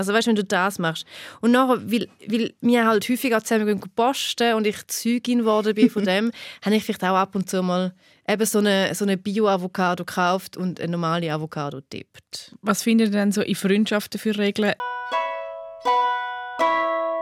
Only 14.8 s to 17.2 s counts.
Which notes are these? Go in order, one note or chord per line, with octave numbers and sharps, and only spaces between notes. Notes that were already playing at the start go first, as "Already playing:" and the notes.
Already playing: B4 F#5
C#5 E5 B5
B4 F#5 B5
E4 C#5 E5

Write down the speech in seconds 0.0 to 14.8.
Also weißt, wenn du das machst. Und nachher, weil, weil wir halt häufiger zusammen gehen posten und ich Zeugin geworden bin von dem, habe ich vielleicht auch ab und zu mal eben so eine, so eine Bio-Avocado gekauft und eine normale Avocado tippt. Was findet ihr denn so in Freundschaften für Regeln?